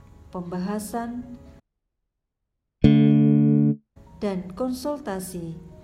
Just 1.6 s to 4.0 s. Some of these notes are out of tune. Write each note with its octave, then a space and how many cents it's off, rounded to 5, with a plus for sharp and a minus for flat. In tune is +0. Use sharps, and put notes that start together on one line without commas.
D3 -20 A3 +0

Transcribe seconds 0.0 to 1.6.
pembahasan,